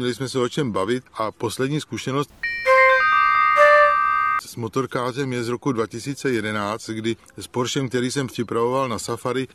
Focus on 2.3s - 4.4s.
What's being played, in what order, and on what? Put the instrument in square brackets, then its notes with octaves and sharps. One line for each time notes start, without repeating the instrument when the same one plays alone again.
[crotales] A#6 D7
[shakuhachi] C5 [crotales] C7
[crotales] A#6
G6
D#6
D6
D#6
[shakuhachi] D5 [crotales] D6
[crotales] D6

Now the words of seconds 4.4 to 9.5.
s motorkářem je z roku 2011, kdy s Porschem, který jsem připravoval na Safari